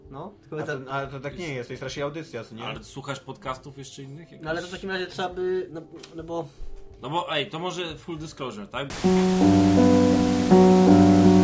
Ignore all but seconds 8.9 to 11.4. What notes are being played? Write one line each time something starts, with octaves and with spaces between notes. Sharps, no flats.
F#3
G2
B3
B3
F#3
G2
F#3